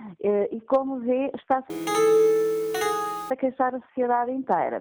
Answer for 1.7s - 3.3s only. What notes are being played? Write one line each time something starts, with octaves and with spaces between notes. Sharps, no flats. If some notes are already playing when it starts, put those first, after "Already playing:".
Already playing: G#2 E3
G#4
A4
F#4
G#4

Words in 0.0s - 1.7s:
Eh, e como vê, está-se